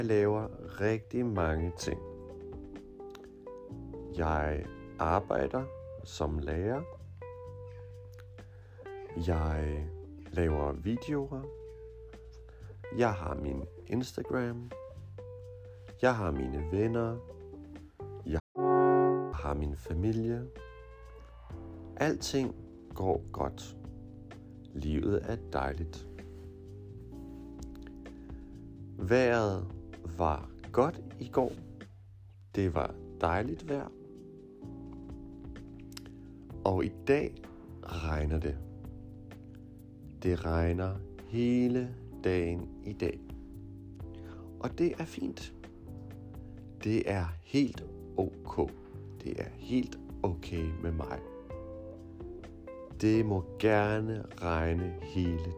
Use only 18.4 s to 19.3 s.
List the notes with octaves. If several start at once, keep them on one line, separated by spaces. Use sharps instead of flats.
C#3 F#4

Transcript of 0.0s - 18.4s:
laver rigtig mange ting. Jeg arbejder som lærer. Jeg laver videoer. Jeg har min Instagram. Jeg har mine venner. Jeg